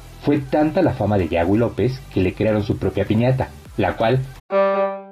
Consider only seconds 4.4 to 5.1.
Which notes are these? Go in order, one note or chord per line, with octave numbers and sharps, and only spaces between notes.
G3